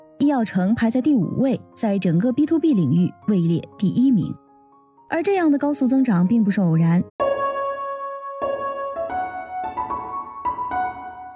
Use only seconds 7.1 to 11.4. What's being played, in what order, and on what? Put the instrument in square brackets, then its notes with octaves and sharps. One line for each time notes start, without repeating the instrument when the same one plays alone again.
[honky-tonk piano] C#5
C#5
E5
F#5
A5
B5
C#6
B5
F#5